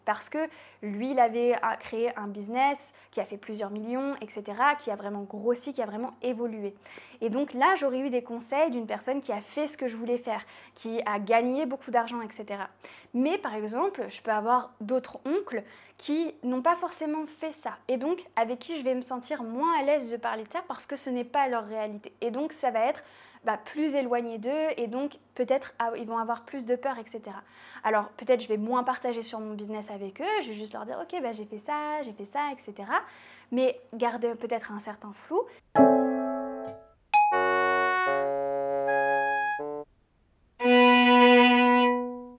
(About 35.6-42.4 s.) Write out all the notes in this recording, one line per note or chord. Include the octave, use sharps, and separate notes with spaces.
C4 A4 C#5 D5 E5 G#5
G#5
F#2 F#4
C#3
G#5
D3
B3 B4